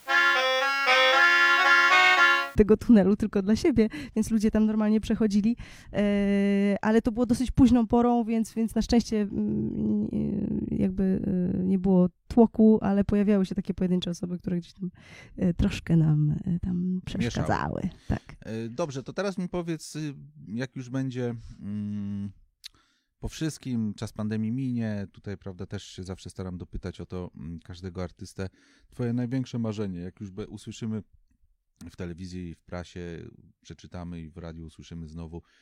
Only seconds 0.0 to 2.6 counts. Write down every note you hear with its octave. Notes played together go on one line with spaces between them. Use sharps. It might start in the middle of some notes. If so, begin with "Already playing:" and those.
C#4 F4
C4
C#4
C4 D#4
C#4 F4
F#4
C#4 F4
D#4 F#4
C#4 F4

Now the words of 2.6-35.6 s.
tego tunelu tylko dla siebie, więc ludzie tam normalnie przechodzili, e, ale to było dosyć późną porą, więc, więc na szczęście mm, jakby e, nie było tłoku, ale pojawiały się takie pojedyncze osoby, które gdzieś tam e, troszkę nam e, tam przeszkadzały. Tak. Dobrze, to teraz mi powiedz, y, jak już będzie mm, po wszystkim, czas pandemii minie, tutaj prawda też się zawsze staram dopytać o to mm, każdego artystę, twoje największe marzenie, jak już usłyszymy w telewizji, w prasie, przeczytamy i w radiu usłyszymy znowu,